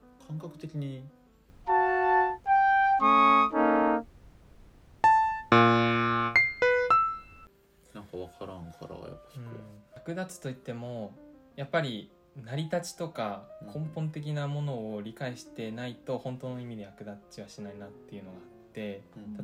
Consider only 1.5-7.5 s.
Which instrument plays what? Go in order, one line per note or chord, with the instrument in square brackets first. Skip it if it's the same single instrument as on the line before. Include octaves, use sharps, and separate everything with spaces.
[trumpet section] F#4 F5 A5
G5
A3 C#4 C#6 D#6
A#3 C#4 D#4 A4
[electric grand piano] A5
A#2
C7
B4
E6